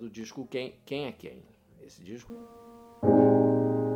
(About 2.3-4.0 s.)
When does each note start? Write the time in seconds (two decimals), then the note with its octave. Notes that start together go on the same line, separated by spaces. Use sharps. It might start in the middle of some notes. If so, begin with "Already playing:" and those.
Already playing: A#3
3.03 A#2 G#3 C4 D#4 G4